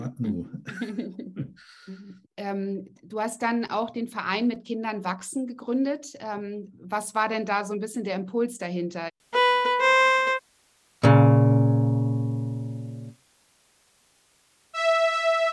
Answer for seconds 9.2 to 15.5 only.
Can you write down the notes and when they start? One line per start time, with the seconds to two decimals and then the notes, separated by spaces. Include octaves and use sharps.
9.33 B4
9.80 C5
11.03 A#2 C#3
14.73 E5
15.13 E5